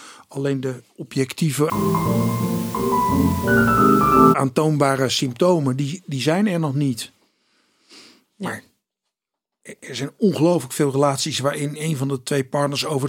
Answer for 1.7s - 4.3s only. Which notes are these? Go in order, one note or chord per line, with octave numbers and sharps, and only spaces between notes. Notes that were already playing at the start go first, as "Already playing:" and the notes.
G#2 E3 G3 C6
C6
A#2 F3 A3
A2 F3 A#3
B2 G3 A#3 C6
B5
F2 C#3 F3 A3
A#2 G3 A#3 F#6
F6
E6
C3 D#3 G#3 D#6
D6
C3 E3 A3 E6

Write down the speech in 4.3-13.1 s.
aantoonbare symptomen, die, die zijn er nog niet. Maar er- zijn ongelooflijk veel relaties waarin een van de twee partners over